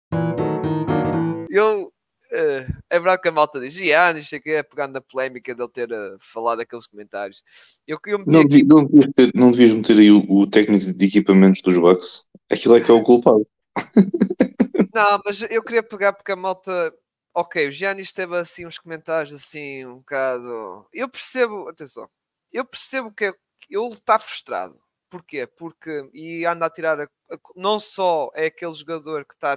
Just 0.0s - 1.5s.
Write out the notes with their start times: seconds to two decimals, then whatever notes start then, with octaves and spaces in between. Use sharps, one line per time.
0.12 A#2 E3
0.38 D#3 F#3 A3
0.63 A2 D#3
0.87 D#3 F#3 A#3 D4
1.04 D#3
1.13 A2 E3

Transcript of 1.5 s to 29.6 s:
Eu Uh, é verdade que a malta diz, Giannis, sei que é pegando na polémica de ele ter uh, falado aqueles comentários. Eu, eu não, aqui... não, devias ter, não devias meter aí o, o, técnico de equipamentos dos Bucks. Aquilo é que é o culpado. não, mas eu queria pegar porque a malta. Ok, o Giannis teve assim uns comentários assim um bocado. Eu percebo, atenção, eu percebo que ele está frustrado. Porquê? Porque e anda a tirar a, a, não só é aquele jogador que está a